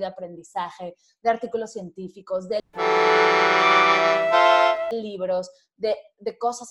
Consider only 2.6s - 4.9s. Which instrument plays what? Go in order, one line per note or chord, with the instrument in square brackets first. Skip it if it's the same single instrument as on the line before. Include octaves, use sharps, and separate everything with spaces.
[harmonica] E3 F#3 G3 [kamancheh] A4
[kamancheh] D6
E5
[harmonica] F4 A4 C5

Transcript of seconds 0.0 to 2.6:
de aprendizaje, de artículos científicos, de